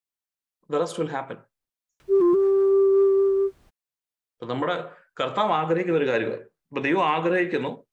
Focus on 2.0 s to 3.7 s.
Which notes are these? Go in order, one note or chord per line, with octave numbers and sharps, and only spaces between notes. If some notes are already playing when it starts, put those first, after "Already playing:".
G4
F4
G4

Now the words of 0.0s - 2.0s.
ദ റെസ്റ്റ് വിൽ ഹാപ്പൻ